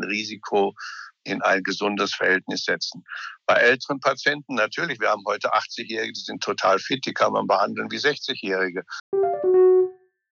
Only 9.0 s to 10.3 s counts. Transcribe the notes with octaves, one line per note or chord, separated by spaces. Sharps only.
G4
F5
D5
F#4
F#4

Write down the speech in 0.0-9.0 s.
Risiko in ein gesundes Verhältnis setzen. Bei älteren Patienten natürlich, wir haben heute 80-Jährige, die sind total fit, die kann man behandeln wie 60-Jährige,